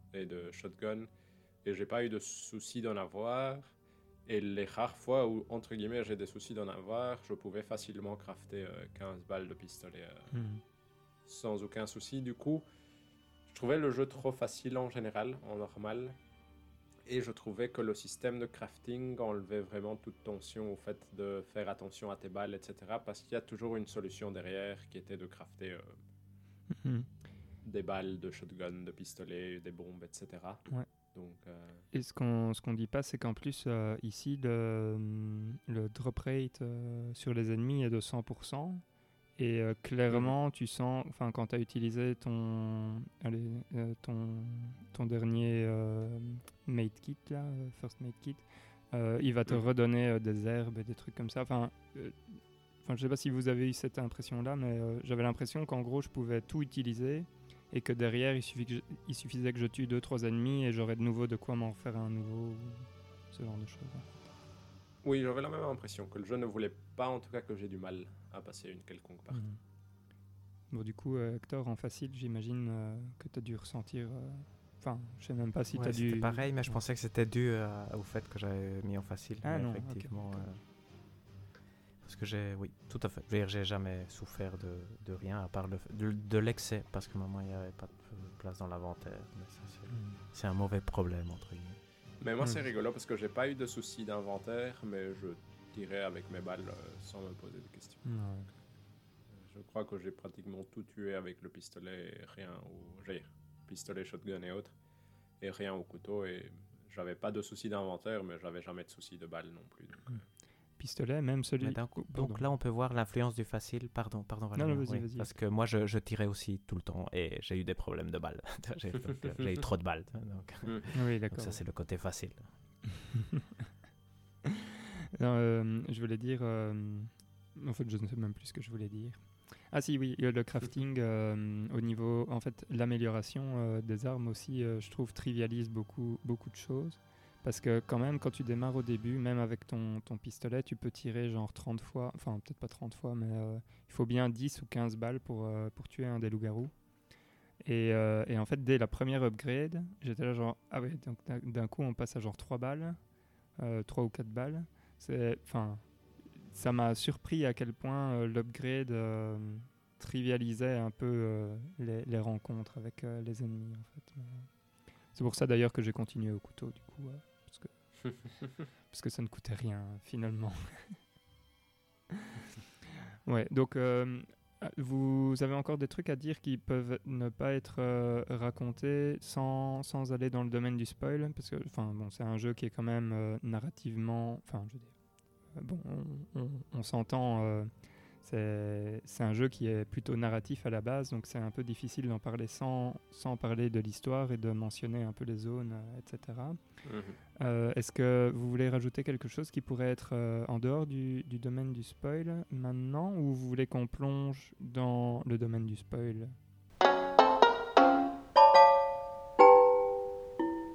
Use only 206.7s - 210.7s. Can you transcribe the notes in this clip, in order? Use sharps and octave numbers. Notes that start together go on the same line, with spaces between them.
F#3 C#4
C4 A4
A#4
F3 C4 C#4
C#5 D5 E5 A5 B5 D6
C#5 F5 A5 D6
D#4 G4 B4 G5 A#5
E4